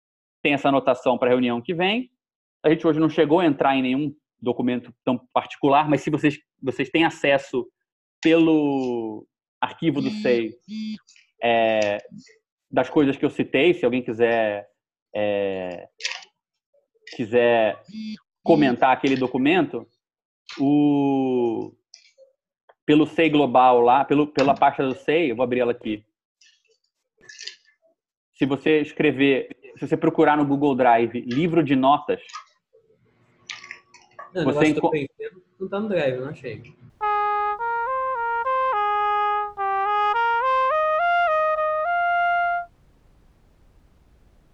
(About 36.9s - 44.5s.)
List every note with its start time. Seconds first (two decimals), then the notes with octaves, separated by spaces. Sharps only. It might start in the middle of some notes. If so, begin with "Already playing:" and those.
37.02 G#4
37.59 A#4
37.87 C5
38.15 A#4
38.45 C5
38.73 G#4
39.58 G4
39.86 G#4
40.14 A#4
40.43 C5
40.71 D#5
40.99 F5
41.28 D#5
41.56 D#5
41.85 F5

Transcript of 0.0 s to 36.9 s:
tem essa anotação para a reunião que vem, a gente hoje não chegou a entrar em nenhum documento tão particular, mas se vocês, vocês têm acesso pelo arquivo do SEI é, das coisas que eu citei, se alguém quiser é, quiser comentar aquele documento, o pelo SEI Global lá, pelo, pela pasta do SEI, eu vou abrir ela aqui. Se você escrever, se você procurar no Google Drive livro de notas, não, Você o negócio enco- do não tá no Drive, eu não achei.